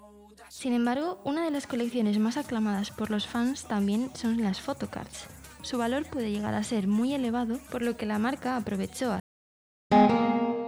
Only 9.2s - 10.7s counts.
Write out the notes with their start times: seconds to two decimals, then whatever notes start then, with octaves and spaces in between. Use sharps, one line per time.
9.92 G#3 B3 G#5
10.09 A#3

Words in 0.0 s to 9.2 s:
Sin embargo, una de las colecciones más aclamadas por los fans también son las photocards. Su valor puede llegar a ser muy elevado, por lo que la marca aprovechó a